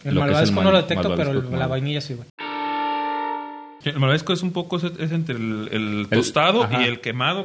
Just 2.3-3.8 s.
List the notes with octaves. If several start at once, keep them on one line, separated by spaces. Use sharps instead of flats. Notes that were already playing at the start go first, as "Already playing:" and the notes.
D4 A4 A#4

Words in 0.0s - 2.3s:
El lo que es malvasco no lo detecto, pero malvavisco el- la vainilla sí, güey.